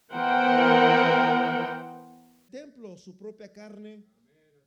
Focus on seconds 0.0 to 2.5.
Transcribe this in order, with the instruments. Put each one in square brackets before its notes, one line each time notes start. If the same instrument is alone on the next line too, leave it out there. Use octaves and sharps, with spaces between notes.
[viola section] E3 B3 A#4 C5 F#5 G5